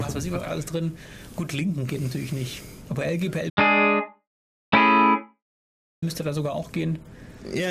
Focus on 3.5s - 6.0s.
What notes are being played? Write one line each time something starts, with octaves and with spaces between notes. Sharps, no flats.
G#3 D4 G#4
A3 C#4 E4 G#4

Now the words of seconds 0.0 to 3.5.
was weiß ich was alles drin. Gut, Linken geht natürlich nicht. Aber LGPL